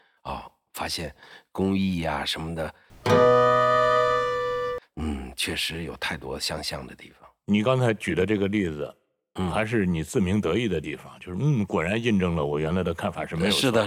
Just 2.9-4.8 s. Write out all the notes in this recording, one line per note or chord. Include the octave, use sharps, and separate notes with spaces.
B2 B3 B4 D5 D#5